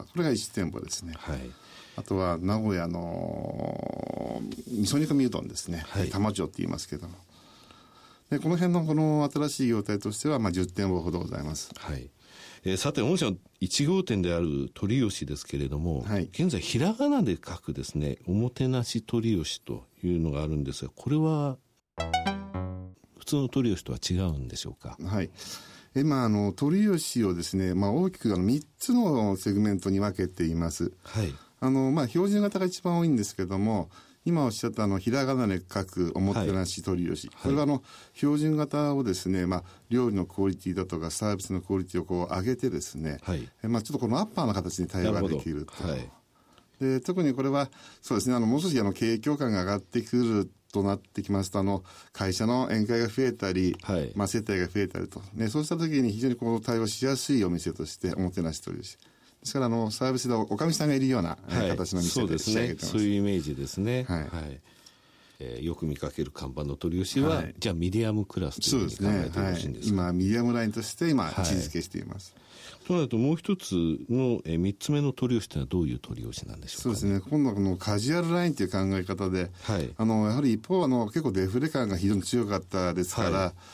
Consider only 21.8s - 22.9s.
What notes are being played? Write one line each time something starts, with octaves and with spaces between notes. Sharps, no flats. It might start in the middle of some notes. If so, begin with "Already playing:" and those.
E2 E5
F#5
G3 G5
F#2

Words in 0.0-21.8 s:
これが1店舗ですね。はいあとは、名古屋の、味噌煮込みうどんですね。はい玉町って言いますけども。で、この辺のこの新しい業態としては、まあ、10店舗ほどございます。はい えーさて御社の1号店である鳥吉ですけれども、はい現在ひらがなで書くですねおもてなし鳥吉というのがあるんですがこれは